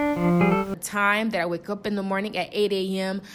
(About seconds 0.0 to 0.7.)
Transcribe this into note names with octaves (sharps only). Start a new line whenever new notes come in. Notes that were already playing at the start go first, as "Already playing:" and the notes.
Already playing: D4
F3
G3 G#4
A4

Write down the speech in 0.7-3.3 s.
time that I wake up in the morning at 8 a.m.